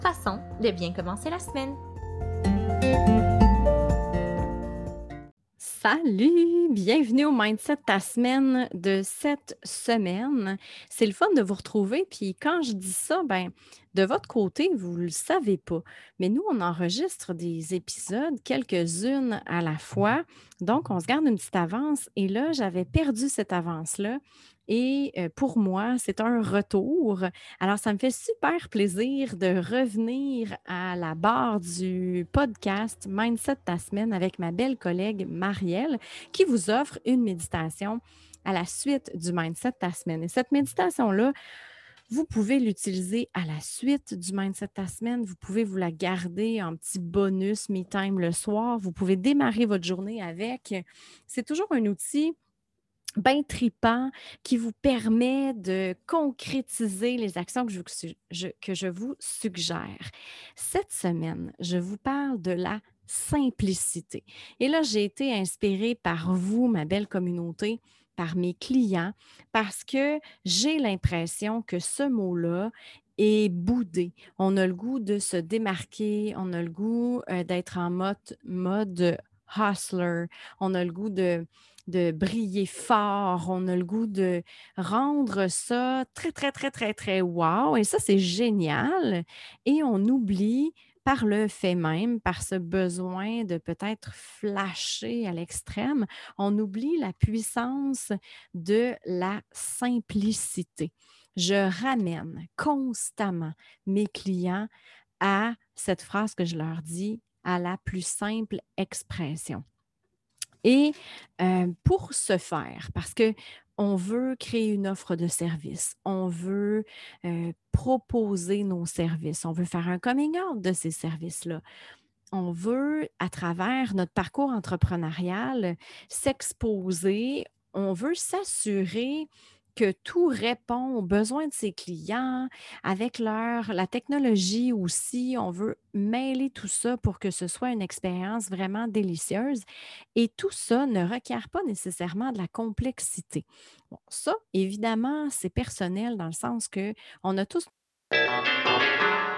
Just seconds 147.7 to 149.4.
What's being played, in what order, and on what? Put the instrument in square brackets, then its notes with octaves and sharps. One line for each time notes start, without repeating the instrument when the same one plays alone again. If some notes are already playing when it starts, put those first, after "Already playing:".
[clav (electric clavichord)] C2 E4 A5
B2
C4 D4 C5 C#5
A1 B2 D3 C5 F5
C#4 D4 G#4 A4 C#5
D3 F#3 G#3 D4